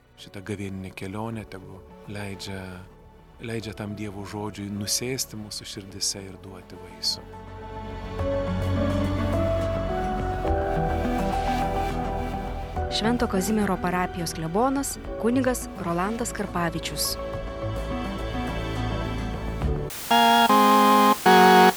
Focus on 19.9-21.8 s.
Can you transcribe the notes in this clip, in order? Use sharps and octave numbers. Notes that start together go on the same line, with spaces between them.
A#3 F5 G#5
G#3 C4
F#3 A#3 F#4 G#4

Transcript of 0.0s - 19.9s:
šitą gavėninę kelionę, tegu leidžia, leidžia tam Dievo žodžiui nusėsti mūsų širdise ir duoti vaisių. Švento Kazimiero parapijos klebonas kunigas Rolandas Karpavičius.